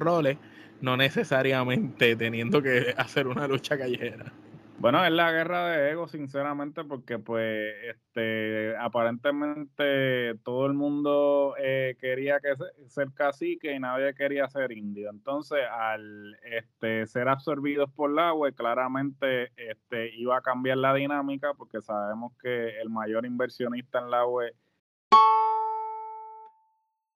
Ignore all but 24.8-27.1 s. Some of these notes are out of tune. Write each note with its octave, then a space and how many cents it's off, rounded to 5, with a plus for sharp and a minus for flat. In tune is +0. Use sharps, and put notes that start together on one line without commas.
A4 +0 C#6 +0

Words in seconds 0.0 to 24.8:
roles, no necesariamente teniendo que hacer una lucha callejera. Bueno, es la guerra de ego, sinceramente, porque pues este aparentemente todo el mundo eh, quería que ser cacique y nadie quería ser indio. Entonces, al este, ser absorbidos por la web, claramente este, iba a cambiar la dinámica, porque sabemos que el mayor inversionista en la web